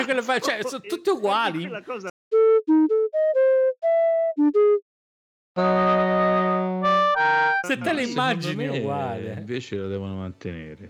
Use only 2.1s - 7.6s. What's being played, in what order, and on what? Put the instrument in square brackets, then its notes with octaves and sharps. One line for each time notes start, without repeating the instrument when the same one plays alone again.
[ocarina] A4
D#4
A4
D#5
C5
E5
D4
G#4
[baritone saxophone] F#3 [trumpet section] D#5
[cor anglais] D5
[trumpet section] A#4 A#5 [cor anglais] G5